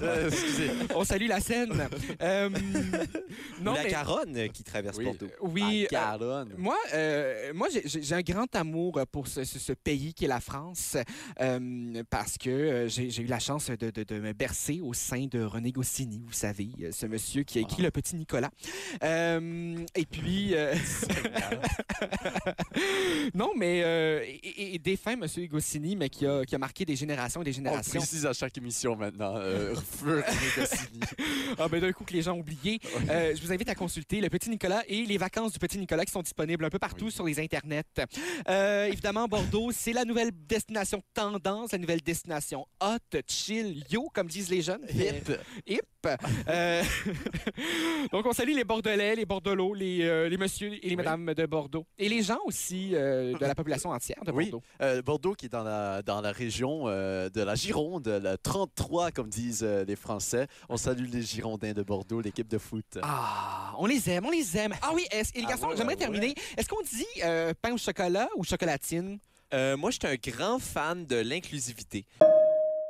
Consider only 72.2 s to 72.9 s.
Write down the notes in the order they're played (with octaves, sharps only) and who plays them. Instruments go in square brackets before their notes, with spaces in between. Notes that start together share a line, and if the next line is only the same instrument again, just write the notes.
[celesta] D#5